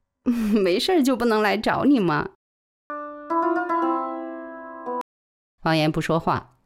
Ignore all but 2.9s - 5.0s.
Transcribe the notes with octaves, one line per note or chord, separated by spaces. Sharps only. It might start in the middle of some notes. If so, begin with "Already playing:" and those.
Already playing: D4
E4
F4
F4
E4
C4
B3